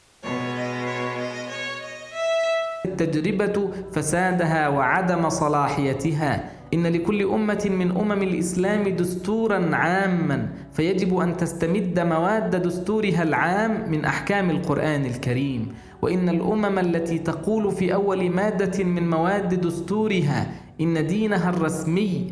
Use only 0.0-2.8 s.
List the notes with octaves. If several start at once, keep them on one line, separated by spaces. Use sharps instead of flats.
B2 G#3 C#5
D#5
C#5
D#5
C#5
D#5
E5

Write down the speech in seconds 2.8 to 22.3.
التجربة فسادها وعدم صلاحيتها. إن لكل أمة من أمم الإسلام دستورا عاما فيجب أن تستمد مواد دستورها العام من أحكام القرآن الكريم. وإن الأمم التي تقول في أول مادة من مواد دستورها إن دينها الرسمي